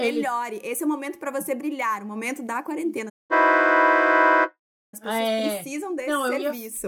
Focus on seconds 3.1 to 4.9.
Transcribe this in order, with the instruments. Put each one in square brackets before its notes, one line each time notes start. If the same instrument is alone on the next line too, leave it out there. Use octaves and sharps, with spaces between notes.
[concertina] D#4 E4 F#4 B4 C5